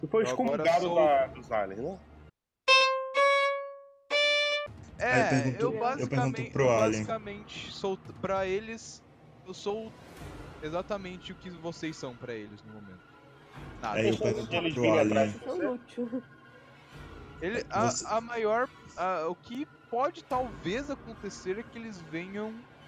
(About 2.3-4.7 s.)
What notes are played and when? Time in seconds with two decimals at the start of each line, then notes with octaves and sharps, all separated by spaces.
2.68 C5
3.15 C#5
4.10 D5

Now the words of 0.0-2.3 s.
Tu foi Eu excomungado sou- da, dos aliens, né?